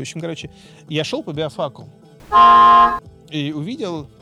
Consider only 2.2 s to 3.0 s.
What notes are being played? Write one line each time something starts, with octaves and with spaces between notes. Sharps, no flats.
A#3 F4 G#4